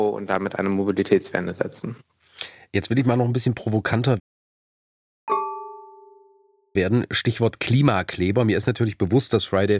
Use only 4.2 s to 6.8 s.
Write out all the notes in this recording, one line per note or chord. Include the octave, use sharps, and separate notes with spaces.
G4 G#4 A5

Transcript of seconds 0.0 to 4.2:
und damit eine Mobilitätswende setzen. Jetzt will ich mal noch ein bisschen provokanter